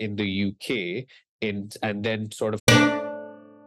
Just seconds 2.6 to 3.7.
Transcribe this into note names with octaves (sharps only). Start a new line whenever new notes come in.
D4